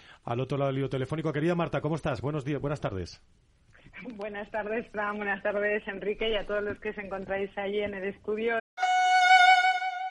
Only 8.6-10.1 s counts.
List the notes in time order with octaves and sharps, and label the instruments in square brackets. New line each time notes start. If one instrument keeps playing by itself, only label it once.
[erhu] F#5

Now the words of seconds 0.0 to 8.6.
al otro lado del lío telefónico. Querida Marta, ¿cómo estás? Buenos días, buenas tardes. Buenas tardes, Fran. Buenas tardes, Enrique, y a todos los que os encontráis allí en el estudio.